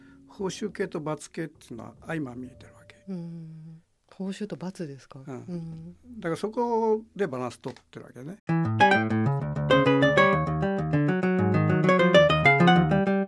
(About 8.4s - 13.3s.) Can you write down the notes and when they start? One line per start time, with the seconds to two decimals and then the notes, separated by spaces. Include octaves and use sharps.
8.49 E3
8.65 A2
8.80 G3 G#5
8.91 A2 G5
9.10 A2
9.26 C#3
9.41 D2
9.56 D2
9.71 C#3 C5
9.86 C#3 B4
10.02 D2 D5
10.17 G3 C#5
10.33 D#2
10.47 D#2
10.62 G3
10.78 D#2
10.93 D3
11.08 F#3
11.23 F#3
11.39 G#2
11.54 D#3
11.70 F#3
11.84 F#3 C#5
11.99 F3 C5
12.14 D#2 D5
12.29 D#2 D#5
12.45 C#3 F5
12.60 F3
12.67 F#5
12.76 D#2
12.91 G3
13.07 G3